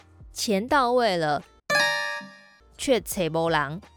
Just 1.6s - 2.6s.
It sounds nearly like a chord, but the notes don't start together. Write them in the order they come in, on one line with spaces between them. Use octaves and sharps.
D5 G#5 A#5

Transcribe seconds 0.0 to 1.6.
钱到位了，